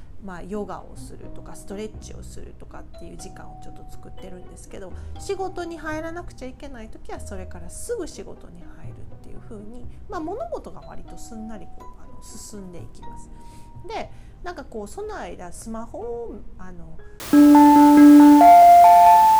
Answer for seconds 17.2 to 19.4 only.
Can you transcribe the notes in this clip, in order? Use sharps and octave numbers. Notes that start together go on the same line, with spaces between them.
D4
A5
D4
D4
A5
F5
F5
A5
A5